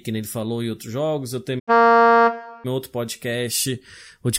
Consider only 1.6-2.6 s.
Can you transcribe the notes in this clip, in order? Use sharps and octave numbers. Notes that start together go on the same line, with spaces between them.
A#3